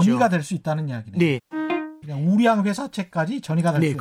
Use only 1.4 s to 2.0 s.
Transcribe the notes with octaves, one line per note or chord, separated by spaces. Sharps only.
D#4
F4